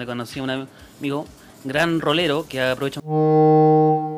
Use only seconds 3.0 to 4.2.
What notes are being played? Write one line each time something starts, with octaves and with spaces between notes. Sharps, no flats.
D#3